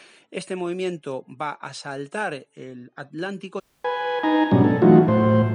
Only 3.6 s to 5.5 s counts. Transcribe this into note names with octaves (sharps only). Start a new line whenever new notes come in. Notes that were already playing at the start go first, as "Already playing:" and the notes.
B4 G#5
D#4 G#5 A#5
G#2 B2 F#3 G3 C#4 D4
A4
E3 F#3 A3 D#4 F4 F#4
A2 C5